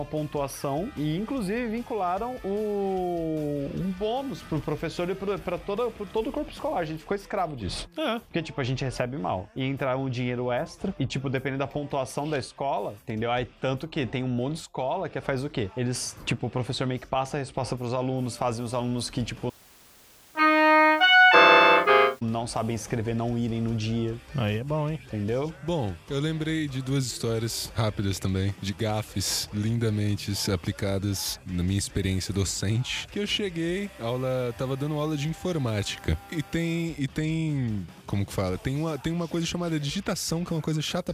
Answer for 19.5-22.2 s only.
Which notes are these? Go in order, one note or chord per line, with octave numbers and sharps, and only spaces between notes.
D#4
F#5
G2 E3 F3 A5
C3 A#3 G#4